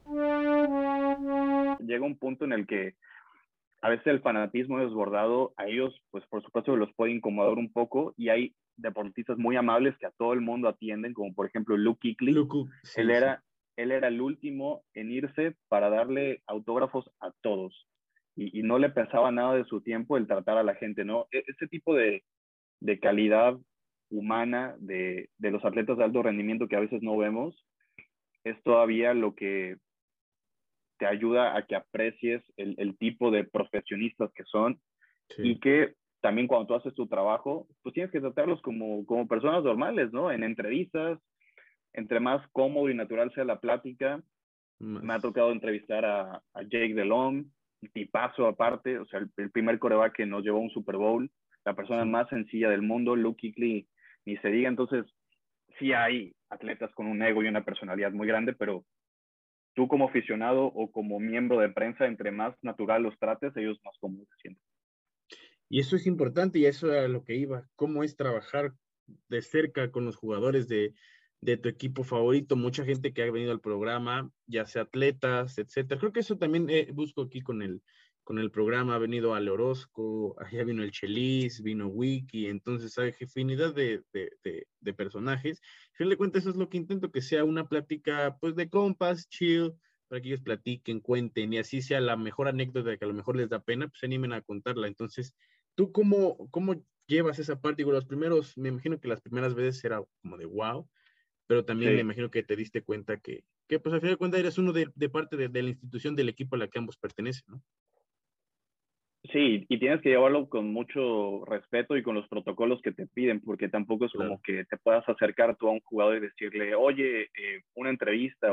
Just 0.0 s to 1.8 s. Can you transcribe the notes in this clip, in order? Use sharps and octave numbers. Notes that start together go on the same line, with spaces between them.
D4
C#4
C#4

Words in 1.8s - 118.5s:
Llega un punto en el que a veces el fanatismo desbordado, a ellos, pues por supuesto los puede incomodar un poco, y hay deportistas muy amables que a todo el mundo atienden, como por ejemplo Luke Kuechly. él, era, él era el último en irse para darle autógrafos a todos, y, y no le pesaba nada de su tiempo el tratar a la gente, ¿no? E, ese tipo de de calidad humana de, de, los atletas de alto rendimiento que a veces no vemos, es todavía lo que te ayuda a que aprecies el, el tipo de profesionistas que son y que también cuando tú haces tu trabajo, pues tienes que tratarlos como, como personas normales, ¿no? En entrevistas, entre más cómodo y natural sea la plática. Me ha tocado entrevistar a, a Jake DeLong, tipazo aparte, o sea, el, el primer coreback que nos llevó a un Super Bowl la persona más sencilla del mundo, Luke Kuechly, ni se diga. Entonces, sí hay atletas con un ego y una personalidad muy grande, pero tú como aficionado o como miembro de prensa, entre más natural los trates, ellos más cómodos se sienten. Y eso es importante y eso era lo que iba. ¿Cómo es trabajar de cerca con los jugadores de, de tu equipo favorito? Mucha gente que ha venido al programa, ya sea atletas, etcétera. Creo que eso también eh, busco aquí con el, con el programa ha venido Ale Orozco, allá vino el Chelis, vino Wiki, entonces hay infinidad de, de, de, de personajes. A fin de cuentas, eso es lo que intento, que sea una plática pues de compas, chill, para que ellos platiquen, cuenten y así sea la mejor anécdota que a lo mejor les da pena, pues se animen a contarla. Entonces, ¿tú cómo, cómo llevas esa parte? Digo, los primeros, me imagino que las primeras veces era como de wow, pero también sí. me imagino que te diste cuenta que, que pues al final de cuentas eres uno de, de parte de, de, la institución del equipo a la que ambos pertenecen, ¿no? Sí, y tienes que llevarlo con mucho respeto y con los protocolos que te piden, porque tampoco es claro. como que te puedas acercar tú a un jugador y decirle, oye, eh, una entrevista